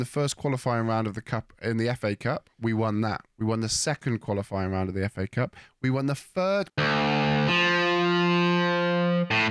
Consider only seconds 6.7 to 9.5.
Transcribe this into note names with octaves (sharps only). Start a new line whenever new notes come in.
D2
F3
A2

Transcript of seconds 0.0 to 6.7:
first qualifying round of the cup in the FA Cup. We won that. We won the second qualifying round of the FA Cup. We won the third